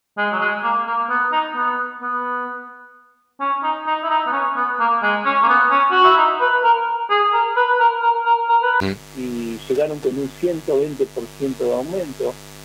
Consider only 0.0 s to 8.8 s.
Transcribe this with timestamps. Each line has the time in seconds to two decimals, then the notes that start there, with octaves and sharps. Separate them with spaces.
0.17 G#3
0.32 F#3
0.40 G#3
0.63 A#3
0.87 A#3
1.09 B3
1.32 D#4
1.56 B3
2.02 B3
3.40 C#4
3.63 D#4
3.87 D#4
4.03 E4
4.10 D#4
4.27 B3
4.32 C#4
4.56 B3
4.80 A#3
5.03 G#3
5.25 C#4
5.43 A#3
5.49 B3
5.71 C#4
5.91 F#4
6.04 E4
6.17 D#4
6.40 B4
6.63 A#4
7.10 G#4
7.33 A#4
7.57 B4
7.80 A#4
8.02 A#4
8.26 A#4
8.49 A#4
8.62 B4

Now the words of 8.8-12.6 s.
y llegaron con un 120% de aumento.